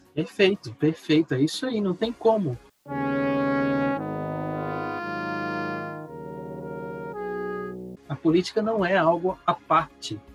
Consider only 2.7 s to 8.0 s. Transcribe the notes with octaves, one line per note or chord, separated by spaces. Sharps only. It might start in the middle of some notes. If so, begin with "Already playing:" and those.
D#2 C#3 G#3 B3 C#4
G#1 G#2 D#3 G#3 B3 D#4
F4
G#2 D#3 F#3 A#3
D#2 C#3 F#3 A#4
A#4
B1 B2 F#3 G#4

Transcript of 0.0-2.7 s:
Perfeito, perfeito. É isso aí, não tem como.